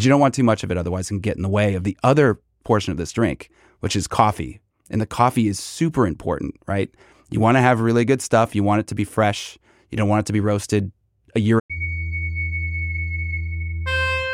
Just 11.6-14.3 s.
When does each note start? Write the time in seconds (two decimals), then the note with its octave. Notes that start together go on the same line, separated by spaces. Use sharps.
11.70 E2 C#7
13.87 C5